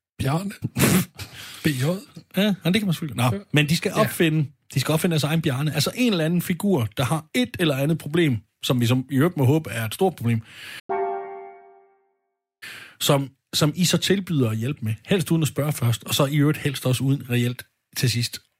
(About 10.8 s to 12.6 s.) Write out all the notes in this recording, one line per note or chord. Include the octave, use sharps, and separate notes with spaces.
G4 F5 G5 A5 A#5 C#6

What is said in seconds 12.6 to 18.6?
som, som I så tilbyder at hjælpe med. Helst uden at spørge først, og så i øvrigt helst også uden reelt til sidst